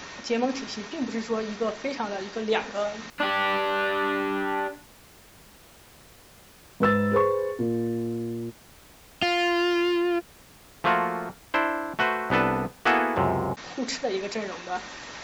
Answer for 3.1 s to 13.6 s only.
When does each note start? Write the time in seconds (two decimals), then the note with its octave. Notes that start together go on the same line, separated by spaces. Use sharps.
3.20 D4 G4
6.80 G#2 B4 E6 A6
7.12 G#4 B4 C5 C#6
7.59 A#2
9.22 F4
10.84 F3 A3 A#3 F4 F#4
11.54 D4 E4 C5
11.99 A3 F#4 B4 C5
12.30 C2 B3 D4 A4 B4
12.85 A#3 B3 E4 F#4 G#4 A4
13.16 C#2 F#2 C3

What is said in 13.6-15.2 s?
互斥的一个阵容的，